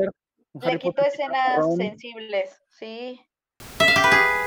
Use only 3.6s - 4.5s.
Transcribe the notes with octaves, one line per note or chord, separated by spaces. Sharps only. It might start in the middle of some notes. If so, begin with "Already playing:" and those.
E5
F5
G4
B4
G#4